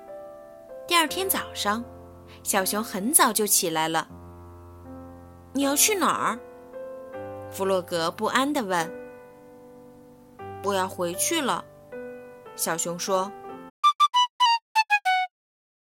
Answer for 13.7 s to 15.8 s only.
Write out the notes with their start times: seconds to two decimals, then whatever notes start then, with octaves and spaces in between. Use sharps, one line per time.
13.84 D6
14.00 D6
14.14 B5
14.40 B5
14.46 A#5
14.76 A5
14.90 G#5
15.05 F#5